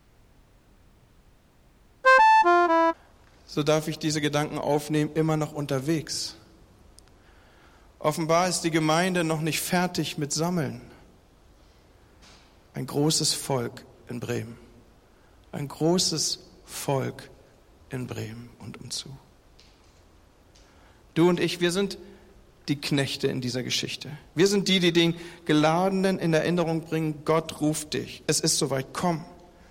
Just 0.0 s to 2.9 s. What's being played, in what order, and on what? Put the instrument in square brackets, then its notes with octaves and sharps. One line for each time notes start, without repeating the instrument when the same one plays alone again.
[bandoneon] C5
A5
F4
E4